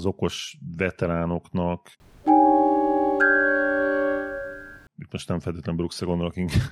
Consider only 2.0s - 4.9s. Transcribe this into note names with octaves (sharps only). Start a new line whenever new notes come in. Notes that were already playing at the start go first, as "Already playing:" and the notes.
D4 D#4 G4 C#5 G5 G#5
F6 G6 G#6